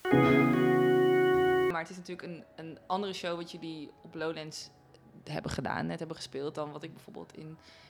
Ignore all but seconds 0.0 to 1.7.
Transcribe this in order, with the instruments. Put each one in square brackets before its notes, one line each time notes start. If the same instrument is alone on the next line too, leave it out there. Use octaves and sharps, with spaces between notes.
[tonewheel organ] F#4
[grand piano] C#3 E3 B3 E4 [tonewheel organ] G#4
[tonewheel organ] F#4